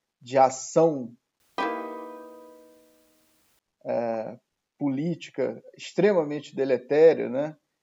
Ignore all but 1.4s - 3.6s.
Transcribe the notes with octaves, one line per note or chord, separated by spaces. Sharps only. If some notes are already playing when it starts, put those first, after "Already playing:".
A#3 D#4 E4 G4 B4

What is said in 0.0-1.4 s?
de ação